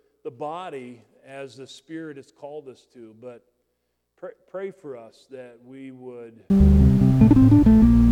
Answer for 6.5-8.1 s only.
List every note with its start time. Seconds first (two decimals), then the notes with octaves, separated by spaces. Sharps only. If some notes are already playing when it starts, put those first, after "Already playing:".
Already playing: G3
6.60 D2
6.80 C3
7.01 C3
7.21 A2 A3
7.31 D4
7.36 C4
7.42 A2
7.51 D4
7.62 A#1 A3
7.82 A#1 A#3